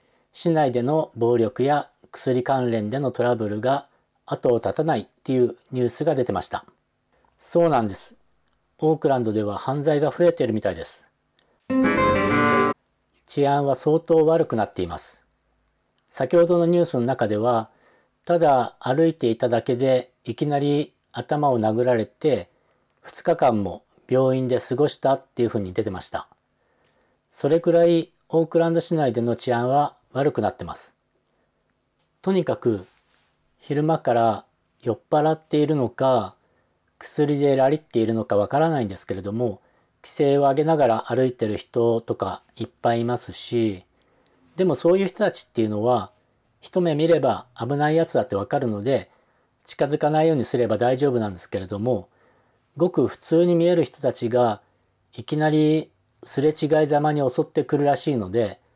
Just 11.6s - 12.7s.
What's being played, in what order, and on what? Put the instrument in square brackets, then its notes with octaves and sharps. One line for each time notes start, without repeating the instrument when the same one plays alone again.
[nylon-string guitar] C4
[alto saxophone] E3 [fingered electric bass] G#3 [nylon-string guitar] D4 G#4
[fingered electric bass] F#1 [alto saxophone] C5
[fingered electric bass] G2 [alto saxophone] G3
[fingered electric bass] A#2 [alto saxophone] D3 [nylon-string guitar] D4
[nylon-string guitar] G4 C#5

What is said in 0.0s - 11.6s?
市内での暴力や薬関連でのトラブルが後を絶たないっていうニュースが出てました。そうなんです。オークランドでは犯罪が増えているみたいです。